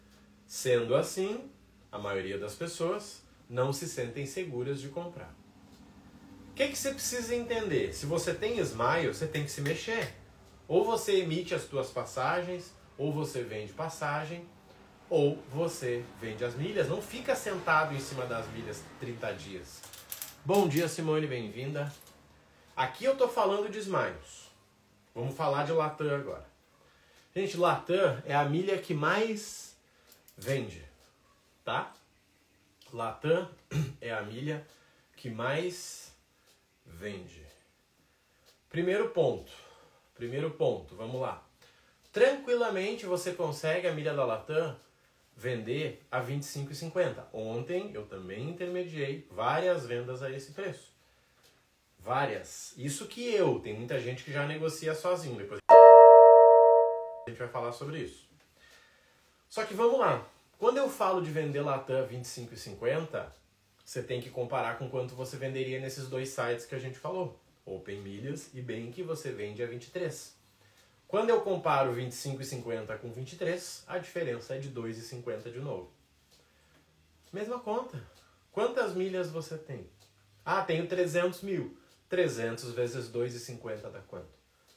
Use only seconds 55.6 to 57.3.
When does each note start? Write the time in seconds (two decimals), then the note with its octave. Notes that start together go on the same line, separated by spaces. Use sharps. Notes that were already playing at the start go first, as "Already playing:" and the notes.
55.69 A#4 D5 E5 A#5